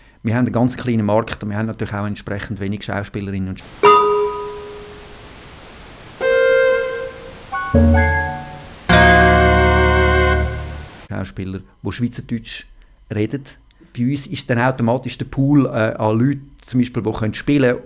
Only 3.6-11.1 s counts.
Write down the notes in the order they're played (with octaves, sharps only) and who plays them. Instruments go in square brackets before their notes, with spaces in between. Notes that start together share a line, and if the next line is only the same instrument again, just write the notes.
[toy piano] G#4 B5 D#6
[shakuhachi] A#4 [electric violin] C5
[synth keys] G5 C#6 F#6
E2 D3 A#3 C#5
F#5 A5 G#6 C7
[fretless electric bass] D1 F3 [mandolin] A#3 D#4 [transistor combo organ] F#4 C5